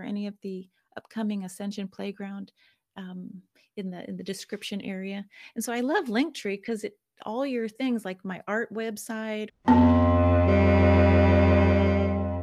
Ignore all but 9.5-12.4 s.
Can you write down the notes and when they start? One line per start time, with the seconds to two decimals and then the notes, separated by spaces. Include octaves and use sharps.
9.68 F2 B3
10.47 G3